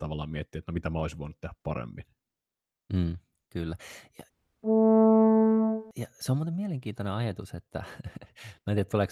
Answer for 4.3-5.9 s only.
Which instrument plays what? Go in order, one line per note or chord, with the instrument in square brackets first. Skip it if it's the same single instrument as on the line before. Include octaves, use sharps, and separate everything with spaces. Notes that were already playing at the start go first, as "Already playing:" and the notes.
[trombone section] A3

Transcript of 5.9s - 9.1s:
ja se on muuten mielenkiintoinen ajatus, että mä en tiedä, tuleeko